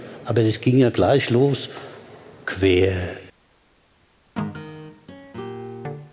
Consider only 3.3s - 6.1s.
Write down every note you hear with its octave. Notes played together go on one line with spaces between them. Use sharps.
G#2 D#3 G#3 A#3
D#3 F6
C#4
A#2 G4
D3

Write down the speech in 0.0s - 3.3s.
Aber das ging ja gleich los, quer,